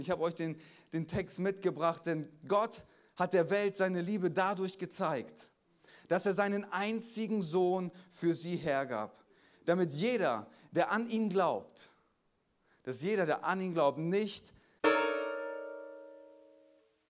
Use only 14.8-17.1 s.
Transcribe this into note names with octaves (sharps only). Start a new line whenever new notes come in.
D#4 A4 A#4 C#5 D5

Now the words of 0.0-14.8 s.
Ich habe euch den, den Text mitgebracht, denn Gott hat der Welt seine Liebe dadurch gezeigt dass er seinen einzigen Sohn für sie hergab, damit jeder, der an ihn glaubt, dass jeder, der an ihn glaubt, nicht